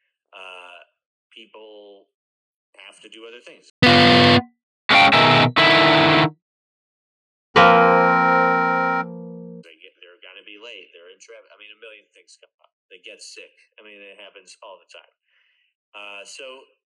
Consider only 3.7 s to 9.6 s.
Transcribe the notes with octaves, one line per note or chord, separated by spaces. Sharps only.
B3 F4
G#3 A#3 C#4 D4 F5 G5
B2 D#3 G#4 A#4 E5
D3 D#3 E4
F3 A#3 C4 A#4 B4